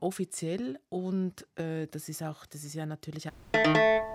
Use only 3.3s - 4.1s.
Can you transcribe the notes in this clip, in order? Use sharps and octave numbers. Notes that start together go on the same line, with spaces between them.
A3
D#3
A3